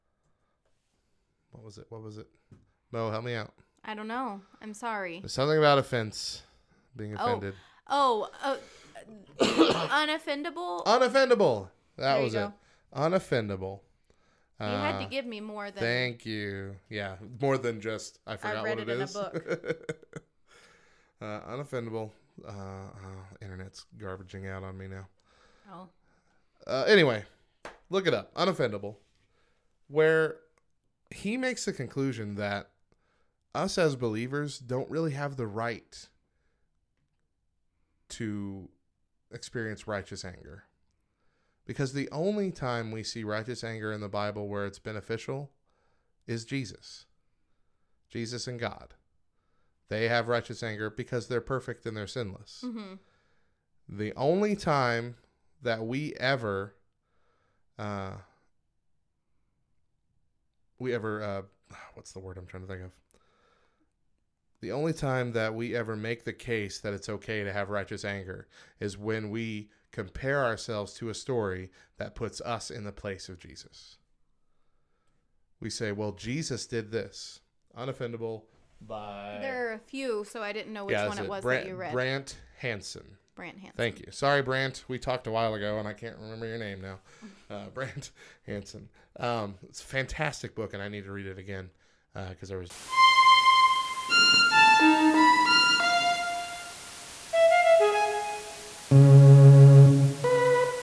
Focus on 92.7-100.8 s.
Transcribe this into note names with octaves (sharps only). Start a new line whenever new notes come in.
C6
C6
F6
A5
D#4
B5
F6
F5
E5
F5
E5
G#4
G#5
C#3
B4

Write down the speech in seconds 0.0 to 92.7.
what was it? What was it? Mo, help me out. I don't know. I'm sorry. There's something about offense, being Oh. offended. Oh, uh, unoffendable. Unoffendable. That was it. Unoffendable. You had to Uh, give me more than Thank you. Yeah, more than just I forgot I read what it it in a book. uh, unoffendable. Uh, uh, internet's garbaging out on me now. Oh. Uh, anyway, look it up. Unoffendable, where he makes the conclusion that us as believers don't really have the right to experience righteous anger. Because the only time we see righteous anger in the Bible where it's beneficial is Jesus. Jesus and God. They have righteous anger because they're perfect and they're sinless. The only time that we ever, uh, we ever, uh, what's the word I'm trying to think of? The only time that we ever make the case that it's okay to have righteous anger is when we compare ourselves to a story that puts us in the place of Jesus. We say, well, Jesus did this. Unoffendable by. There are a few, so I didn't know which yeah, one it was Brant, that you read. Brant Hansen. Brant Hansen. Thank you. Sorry, Brant. We talked a while ago, and I can't remember your name now. Uh, Brant Hansen. Um, it's a fantastic book, and I need to read it again because there was